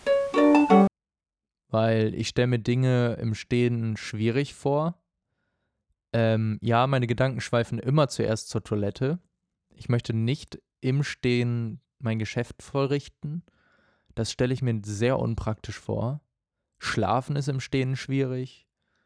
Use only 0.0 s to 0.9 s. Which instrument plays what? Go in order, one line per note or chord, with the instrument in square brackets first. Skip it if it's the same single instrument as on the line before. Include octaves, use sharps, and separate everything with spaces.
[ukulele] C#5
[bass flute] D4 [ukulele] F#4 A#4 D5
[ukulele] A5
[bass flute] G3 [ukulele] C#4 A4 F#5